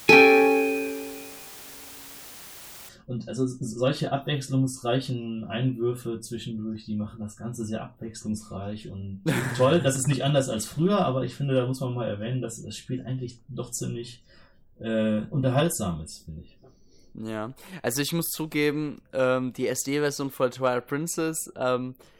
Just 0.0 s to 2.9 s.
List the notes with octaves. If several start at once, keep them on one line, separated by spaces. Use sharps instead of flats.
C#4 G4 A4 G5 G#5